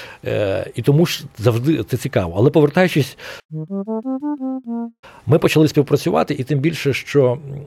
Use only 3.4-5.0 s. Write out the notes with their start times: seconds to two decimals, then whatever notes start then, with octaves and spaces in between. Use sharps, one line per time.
3.51 D#3
3.69 G3
3.87 A3
4.04 C4
4.21 D4
4.39 C4
4.66 A#3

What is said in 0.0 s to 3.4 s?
Е, І тому ж завжди це цікаво. Але повертаючись,